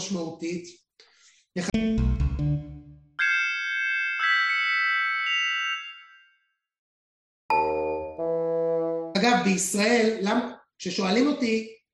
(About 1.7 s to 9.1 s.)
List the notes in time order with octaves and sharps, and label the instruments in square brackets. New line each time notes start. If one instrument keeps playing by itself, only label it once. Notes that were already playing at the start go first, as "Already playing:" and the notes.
[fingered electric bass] A3
B1
C#2
D3
[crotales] F6 G6 G#6 C7 C#7 E7
E6 G6 G#6 B6
C#7
F7
[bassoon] D#2 [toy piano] A5
[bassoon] E3